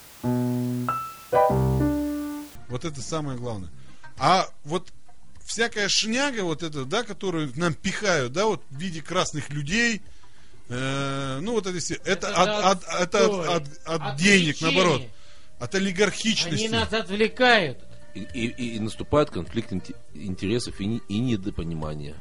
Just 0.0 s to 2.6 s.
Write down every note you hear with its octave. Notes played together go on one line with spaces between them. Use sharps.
B2
E6
B4 D5 D#5 G5 B5
C2
D4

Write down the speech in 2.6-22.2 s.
Вот это самое главное. А вот всякая шняга вот эта, да, которую нам пихают, да, вот в виде красных людей, э, ну вот это все, это, Это от, от, это от, от- от От денег, наоборот, от олигархичности. Они нас отвлекают. И, и- и наступает конфликт инте- интересов и, не- и недопонимания.